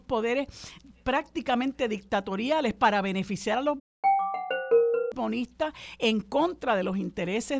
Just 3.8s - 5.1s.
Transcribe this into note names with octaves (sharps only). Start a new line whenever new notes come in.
G5
D6
F#5
C5
A#4
B4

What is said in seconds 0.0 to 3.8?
poderes prácticamente dictatoriales para beneficiar a los